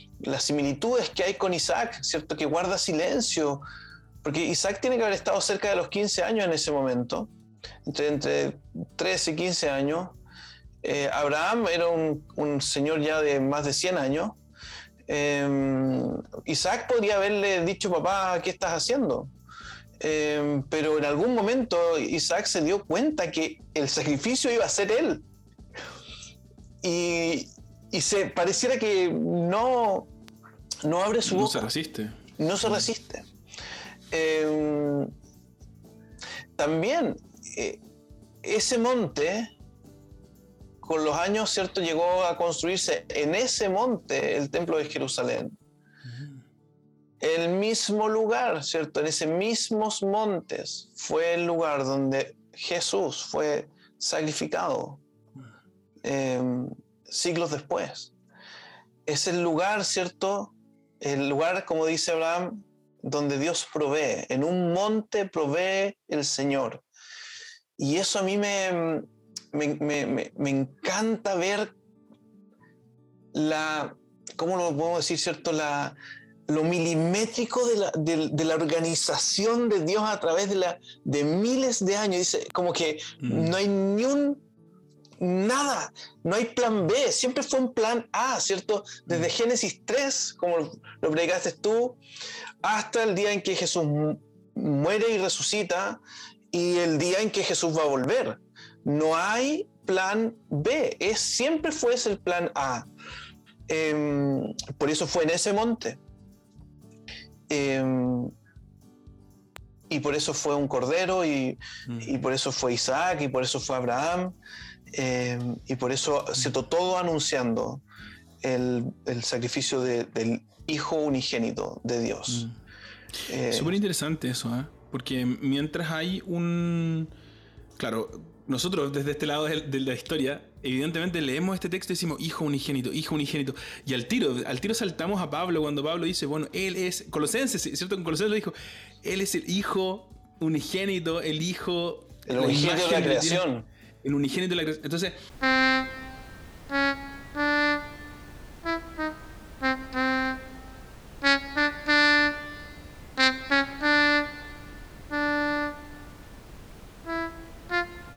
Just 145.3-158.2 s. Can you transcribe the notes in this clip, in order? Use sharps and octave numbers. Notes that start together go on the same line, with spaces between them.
C4
C#4
D4
E4
D#4
C4
C4
C#4
D4
D4
C4
C#4
D4
D4
E4
F4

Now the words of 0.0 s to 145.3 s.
las similitudes que hay con Isaac, ¿cierto? Que guarda silencio, porque Isaac tiene que haber estado cerca de los 15 años en ese momento, entre, entre 13 y 15 años. Eh, Abraham era un, señor ya de más de 100 años. Em, Isaac podría haberle dicho, papá, ¿qué estás haciendo? Em, pero en algún momento Isaac se dio cuenta que el sacrificio iba a ser él y, se pareciera que no, no abre su boca. No se resiste. No se resiste. Em, también eh, ese monte, con los años, ¿cierto? Llegó a construirse en ese monte el templo de Jerusalén. El mismo lugar, ¿cierto? En ese mismos montes fue el lugar donde Jesús fue sacrificado Em, siglos después. Es el lugar, ¿cierto? El lugar, como dice Abraham, donde Dios provee. En un monte provee el Señor. Y eso a mí me, me, encanta ver la, ¿cómo lo podemos decir, cierto? La, lo milimétrico de la, de, la, organización de Dios a través de, la, de miles de años. Dice, como que mm. no hay ni un nada, no hay plan B, siempre fue un plan A, ¿cierto? Desde mm. Génesis 3, como lo predicaste tú, hasta el día en que Jesús muere y resucita y el día en que Jesús va a volver. No hay plan B, es, siempre fue ese el plan A. Em, por eso fue en ese monte. Em, y por eso fue un cordero, y, mm. y, por eso fue Isaac, y por eso fue Abraham, eh, y por eso se todo anunciando el, sacrificio del Hijo unigénito de Dios. Mm. Eh, Súper interesante eso, ¿eh? porque mientras hay un... Claro, nosotros desde este lado de la historia, evidentemente leemos este texto y decimos, hijo unigénito, hijo unigénito. Y al tiro, al tiro saltamos a Pablo cuando Pablo dice, bueno, él es, Colosenses, ¿cierto? En Colosenses lo dijo, él es el hijo unigénito, el hijo... El unigénito de la creación el unigénito de la Entonces,